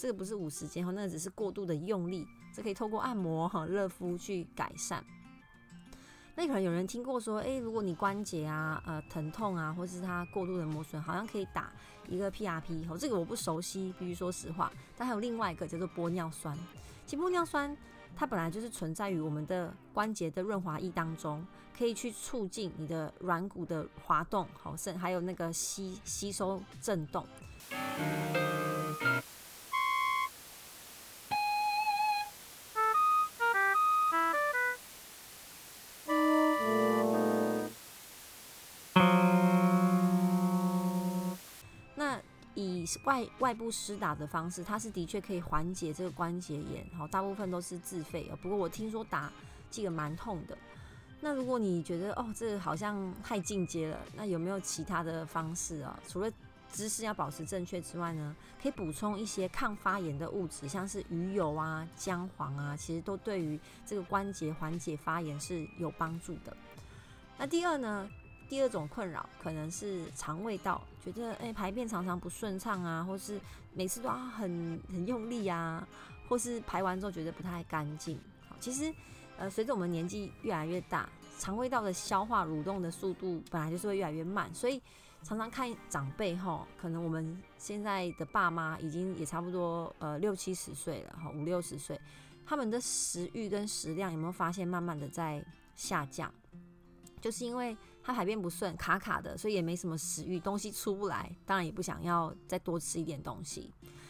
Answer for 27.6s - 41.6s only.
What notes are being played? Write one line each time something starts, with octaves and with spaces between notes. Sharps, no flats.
C4 D4 C#5
D3 D#3 F#3 A#3 D4 D#4
C5 D6 D#6
B2 C#4 D#4 E4 A#4 F5 F6
C6 C#6
G#5
A4
D#6
A#4
G4
D#6
E4
D5
B4
D#4 D5 B5
A#2 G3 A3
B3 D#4
F3 F#3